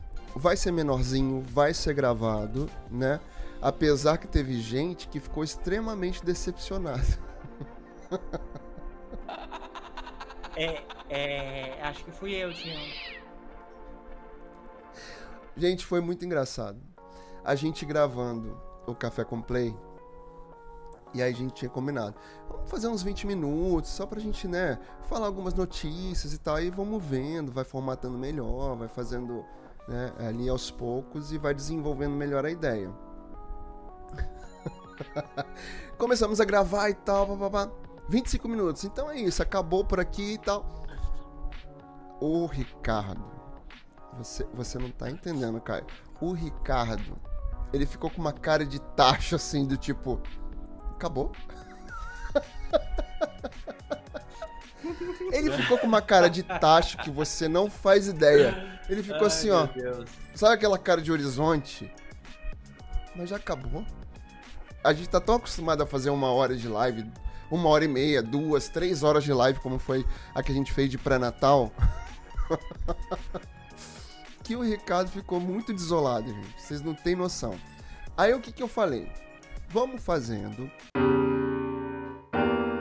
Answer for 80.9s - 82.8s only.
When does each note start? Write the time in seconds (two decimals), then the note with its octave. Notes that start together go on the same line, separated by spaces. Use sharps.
80.95 E2 C#3 G3
82.33 E2 E3 A#3 D4 G4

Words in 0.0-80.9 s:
vai ser menorzinho, vai ser gravado, né? Apesar que teve gente que ficou extremamente decepcionada. É, é, acho que fui eu, Tião. Gente, foi muito engraçado. A gente gravando o Café com Play. E aí a gente tinha combinado. Vamos fazer uns 20 minutos, só pra gente, né, falar algumas notícias e tal. Aí vamos vendo, vai formatando melhor, vai fazendo né, ali aos poucos e vai desenvolvendo melhor a ideia. Começamos a gravar e tal, papapá. 25 minutos. Então é isso, acabou por aqui e tal. O Ricardo, você, você não tá entendendo, Caio. O Ricardo, ele ficou com uma cara de tacho assim, do tipo. Acabou? Ele ficou com uma cara de tacho que você não faz ideia. Ele ficou assim, ó. Ai, Deus. Sabe aquela cara de horizonte? Mas já acabou. A gente tá tão acostumado a fazer uma hora de live, uma hora e meia, duas, três horas de live, como foi a que a gente fez de pré-natal. aqui o Ricardo ficou muito desolado, gente. Vocês não têm noção. Aí o que, que eu falei? Vamos fazendo,